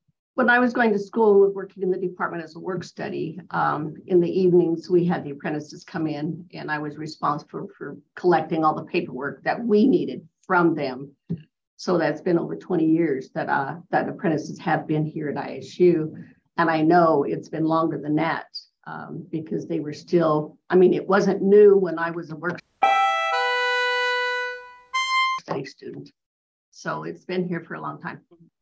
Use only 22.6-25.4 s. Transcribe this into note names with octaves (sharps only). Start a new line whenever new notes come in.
E5 G5
B4
C6